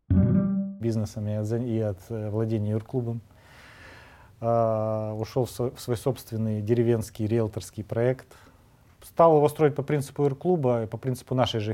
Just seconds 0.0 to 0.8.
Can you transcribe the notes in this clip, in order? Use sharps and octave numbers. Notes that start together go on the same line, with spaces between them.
F#2
G3
B2
E3
G3